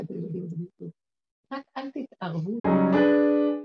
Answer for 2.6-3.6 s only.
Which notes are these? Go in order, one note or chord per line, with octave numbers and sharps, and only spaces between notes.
C#3 F#3 G3 C#4 D#4 G#4
D4 G#4 B4